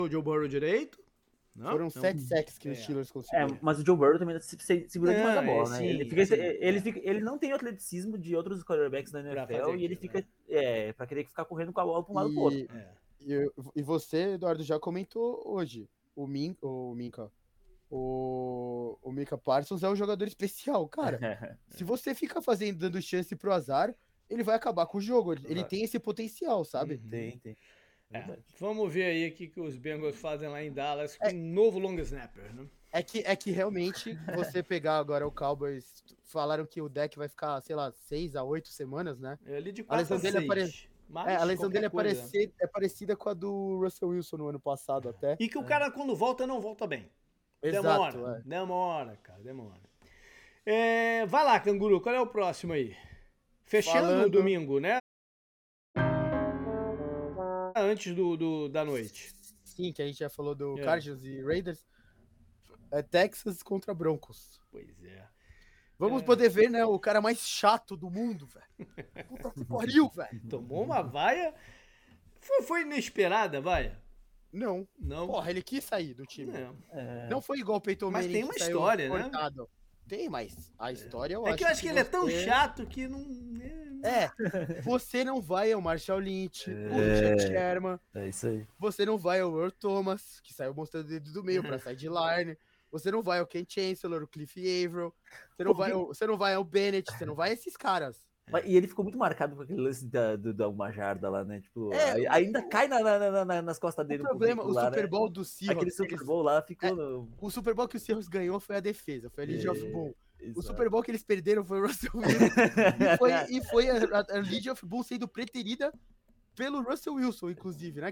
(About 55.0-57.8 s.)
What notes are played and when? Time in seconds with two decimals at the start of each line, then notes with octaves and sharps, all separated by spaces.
55.96 A1 C3 D#4 G6
56.32 E1 C4 C#4
56.64 A3
56.97 D3
57.35 F#3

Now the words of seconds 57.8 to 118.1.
Antes do, do, da noite. Sim, que a gente já falou do é. Cardinals e Raiders. É Texas contra Broncos. Pois é. Vamos é. poder ver, né? O cara mais chato do mundo, velho. Puta que pariu, velho. Tomou uma vaia. Foi, foi inesperada, vaia? Não. Não. Porra, ele quis sair do time. Não, é... não foi igual o Peyton Manning. Mas tem uma história, né? Cortado. Tem, mas a história eu é acho. É que eu acho que, que ele você... é tão chato que não. É, você não vai ao Marshall Lynch, é... o Richard Sherman. É isso aí. Você não vai ao Earl Thomas, que saiu mostrando o dedo do meio pra sideline. Você não vai ao Ken Chancellor, o Cliff Averill. Você não, vai ao, você não vai ao Bennett, você não vai a esses caras. Mas, e ele ficou muito marcado com aquele lance da, do, da uma jarda lá, né? Tipo, é, ainda cai na, na, na, nas costas dele. O problema, o Super né? Bowl né? do Seahawks. Aquele Super Bowl lá ficou. É, no... O Super Bowl que o Seahawks ganhou foi a defesa, foi a Legion é, of Boom. O Super Bowl que eles perderam foi o Russell Wilson. e foi, e foi a, a, Legion of Boom sendo preterida pelo Russell Wilson, inclusive, né?